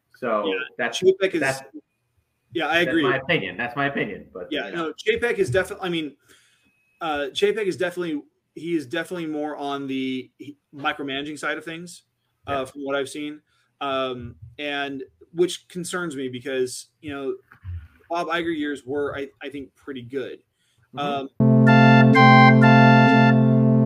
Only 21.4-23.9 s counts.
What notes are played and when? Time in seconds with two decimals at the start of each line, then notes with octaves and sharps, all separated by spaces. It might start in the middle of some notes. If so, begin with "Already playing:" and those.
Already playing: C3 A3
21.67 F5 A5
22.15 C3 A3 G5 C6
22.62 F5 A5
23.10 C3 A3